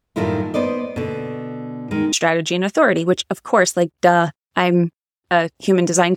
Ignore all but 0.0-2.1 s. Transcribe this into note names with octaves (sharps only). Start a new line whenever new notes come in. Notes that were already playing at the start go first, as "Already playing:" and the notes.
F#2 A2 D#3 G3 E4 F4
B3 C5 D5 D#5
B2 D3
D#3 G#3